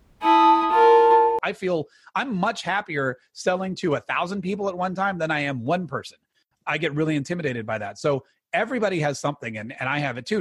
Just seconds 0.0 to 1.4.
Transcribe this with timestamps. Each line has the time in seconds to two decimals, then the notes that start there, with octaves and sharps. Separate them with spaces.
0.22 E4 A5 D#6
0.71 F4 A#4 A5